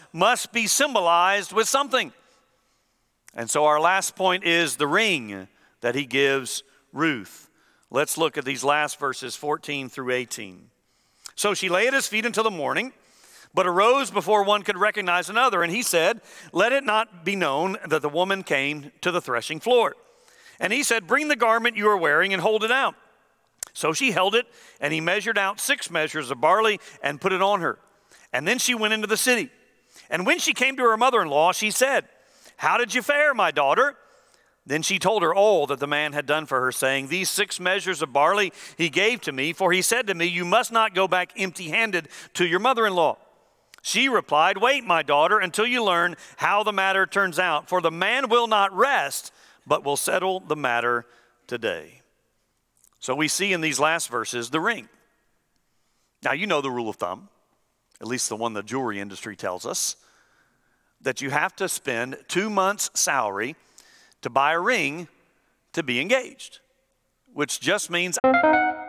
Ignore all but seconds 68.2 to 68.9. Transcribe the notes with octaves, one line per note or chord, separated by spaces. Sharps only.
C4
F5
D#4
F#5